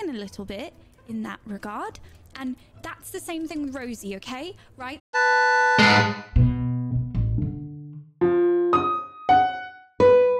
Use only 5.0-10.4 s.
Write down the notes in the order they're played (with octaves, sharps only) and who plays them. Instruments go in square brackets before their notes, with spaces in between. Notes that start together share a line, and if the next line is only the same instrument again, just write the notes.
[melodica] B4 A5
[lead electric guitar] G#2 G#3
[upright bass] B2
B3
A1
D3
[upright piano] F3
D#6
F#5
[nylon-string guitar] B4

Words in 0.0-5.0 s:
in a little bit in that regard. And that's the same thing with Rosie, okay? Right?